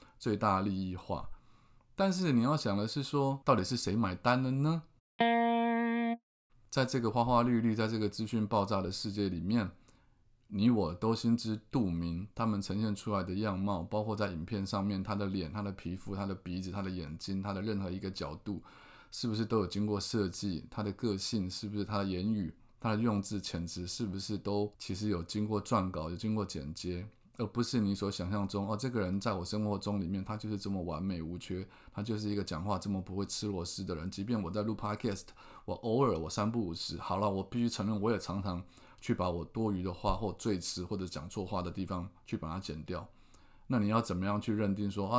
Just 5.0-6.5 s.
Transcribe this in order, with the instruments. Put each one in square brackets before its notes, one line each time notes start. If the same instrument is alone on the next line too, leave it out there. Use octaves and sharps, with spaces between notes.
[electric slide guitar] A#3